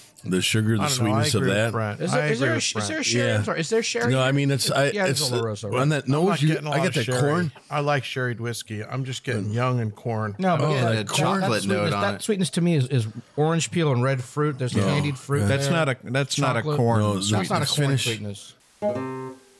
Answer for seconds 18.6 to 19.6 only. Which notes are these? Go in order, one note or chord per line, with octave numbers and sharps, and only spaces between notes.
G#3
B2
C3